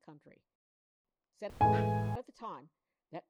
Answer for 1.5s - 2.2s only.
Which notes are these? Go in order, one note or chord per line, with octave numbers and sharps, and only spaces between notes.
A2 E3 G#3 G#5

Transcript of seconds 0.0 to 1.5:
country, said